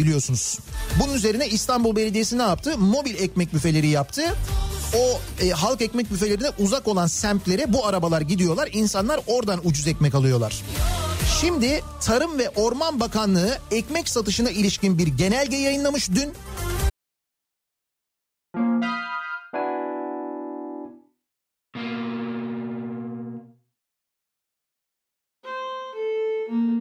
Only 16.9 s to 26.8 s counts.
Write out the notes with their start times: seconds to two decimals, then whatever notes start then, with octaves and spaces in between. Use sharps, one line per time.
18.54 F3 A#3 C#4
18.82 F5 B5 D#6 F6 G6
19.53 B3 D4 E4 F#4 G#5
21.75 B2 A#3
25.44 C5
25.95 A4
26.49 A#3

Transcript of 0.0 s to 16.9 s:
biliyorsunuz. Bunun üzerine İstanbul Belediyesi ne yaptı? Mobil ekmek büfeleri yaptı. O e, halk ekmek büfelerine uzak olan semtlere bu arabalar gidiyorlar. İnsanlar oradan ucuz ekmek alıyorlar. Şimdi Tarım ve Orman Bakanlığı ekmek satışına ilişkin bir genelge yayınlamış dün